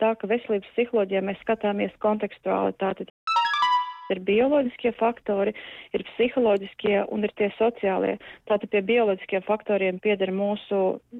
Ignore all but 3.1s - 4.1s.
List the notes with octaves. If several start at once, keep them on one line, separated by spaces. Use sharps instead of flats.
E6
A#5
G#6
D6
B5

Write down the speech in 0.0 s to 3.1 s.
tā, ka veselības psiholoģijā mēs skatāmies kontekstuāli. Tātad